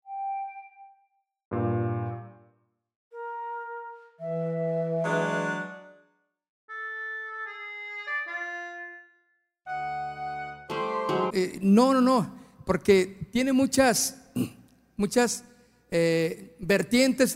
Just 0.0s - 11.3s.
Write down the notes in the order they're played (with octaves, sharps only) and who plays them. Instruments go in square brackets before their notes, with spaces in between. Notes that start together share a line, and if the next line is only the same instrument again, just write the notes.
[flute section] G5
[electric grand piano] G2 A#2
[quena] A#4
[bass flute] E3 [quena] E5
[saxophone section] F#3 G#3 D4
[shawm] A4
G#4
D5
F4
[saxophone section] D2 D#5 F#5
[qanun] G3 A3 [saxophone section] G4 C5
[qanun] F#3 G#3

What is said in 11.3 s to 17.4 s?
eh, no, no, no, porque tiene muchas, muchas eh, vertientes